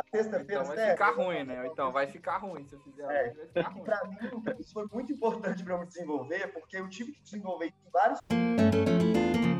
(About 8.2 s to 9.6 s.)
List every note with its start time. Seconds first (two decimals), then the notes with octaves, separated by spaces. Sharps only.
8.30 F3 A#3
8.58 G2 A3 C#4
8.72 A3 C#4
8.86 F3 A3 C#4
9.00 C#4 E4
9.14 E2 D4 F4
9.34 A#3
9.42 C#3 F3